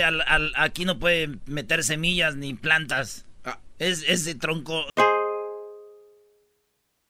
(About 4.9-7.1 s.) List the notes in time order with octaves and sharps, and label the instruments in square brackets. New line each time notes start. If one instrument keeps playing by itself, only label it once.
[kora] G#4 C5 D#5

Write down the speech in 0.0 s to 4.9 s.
al- al- aquí no puede meter semillas ni plantas. Es, ese tronco,